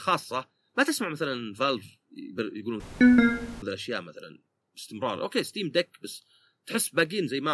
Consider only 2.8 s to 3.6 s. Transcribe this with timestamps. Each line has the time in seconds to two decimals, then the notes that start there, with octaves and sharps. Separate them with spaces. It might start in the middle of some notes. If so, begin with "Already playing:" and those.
3.01 B3
3.18 A#3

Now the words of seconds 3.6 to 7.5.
ذا الأشياء مثلا باستمرار. أوكي Steam Deck بس تحس باقيين زي ما